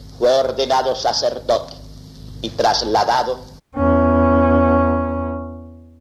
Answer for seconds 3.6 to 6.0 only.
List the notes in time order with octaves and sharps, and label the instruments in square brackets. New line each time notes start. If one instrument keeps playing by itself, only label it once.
[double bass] E2 C#4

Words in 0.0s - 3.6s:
fue ordenado sacerdote y trasladado